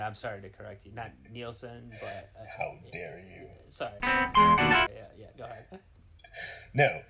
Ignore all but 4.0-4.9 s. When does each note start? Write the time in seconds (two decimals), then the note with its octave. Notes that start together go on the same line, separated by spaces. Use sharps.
4.03 B3 C4
4.35 E2 G#3 C6
4.58 D#2 B2 D4 F#5
4.71 E4 F4 F#5 A5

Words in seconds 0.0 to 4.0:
I'm sorry to correct you. Not Nielsen, but. Uh, How dare you? sorry,